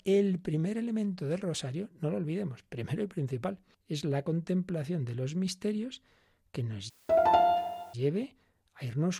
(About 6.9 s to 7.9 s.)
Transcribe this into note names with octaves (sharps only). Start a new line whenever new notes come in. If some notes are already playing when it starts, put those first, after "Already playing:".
E5
F5
A5
F5